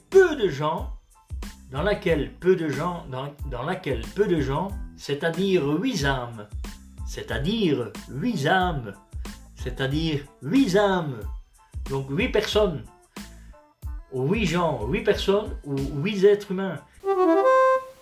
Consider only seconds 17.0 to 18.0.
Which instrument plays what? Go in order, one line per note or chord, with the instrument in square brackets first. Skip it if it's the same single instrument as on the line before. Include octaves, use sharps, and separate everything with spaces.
[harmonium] G4
F#4
E4
G4
C5